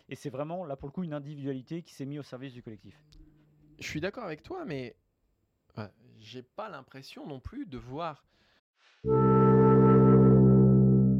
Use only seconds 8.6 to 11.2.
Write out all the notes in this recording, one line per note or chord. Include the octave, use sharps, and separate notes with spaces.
C2 A4